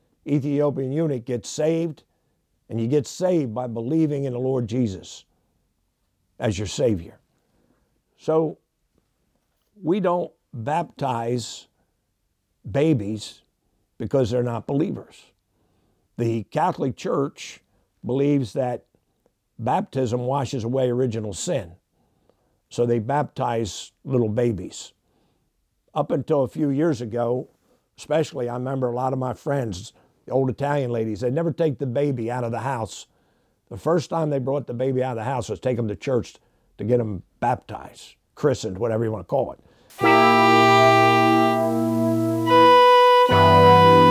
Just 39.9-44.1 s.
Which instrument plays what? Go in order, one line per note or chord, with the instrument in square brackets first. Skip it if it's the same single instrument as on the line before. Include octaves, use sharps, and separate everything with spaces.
[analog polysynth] A#2 A#3 E4 [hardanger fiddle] G4
[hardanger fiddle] B4
[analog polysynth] G2 E3 B3 [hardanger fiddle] B4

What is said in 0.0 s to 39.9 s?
Ethiopian eunuch gets saved, and you get saved by believing in the Lord Jesus as your Savior. So we don't baptize babies because they're not believers. The Catholic Church believes that baptism washes away original sin. So they baptize little babies. Up until a few years ago, especially, I remember a lot of my friends, the old Italian ladies, they'd never take the baby out of the house. The first time they brought the baby out of the house was take them to church to get them baptized, christened, whatever you want to call it.